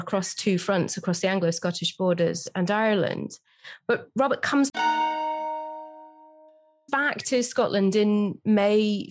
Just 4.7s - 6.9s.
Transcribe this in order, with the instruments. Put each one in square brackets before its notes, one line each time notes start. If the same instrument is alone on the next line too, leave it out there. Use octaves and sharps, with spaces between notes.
[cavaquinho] D#4 F#5 A#5